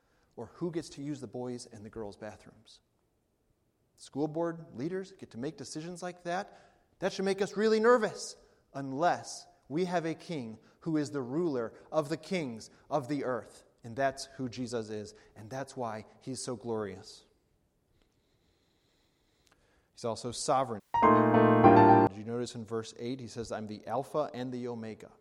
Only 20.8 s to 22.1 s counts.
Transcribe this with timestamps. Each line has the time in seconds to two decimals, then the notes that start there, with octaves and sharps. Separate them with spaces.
20.94 A#5
21.02 A#2 A3 D#4 C6
21.33 A#2 A3 D#4
21.64 A2 G3 A#3 D4 F4 G5
21.76 A5
21.89 G5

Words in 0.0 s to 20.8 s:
or who gets to use the boys' and the girls' bathrooms. School board leaders get to make decisions like that. That should make us really nervous unless we have a king who is the ruler of the kings of the earth. And that's who Jesus is, and that's why he's so glorious. He's also sovereign.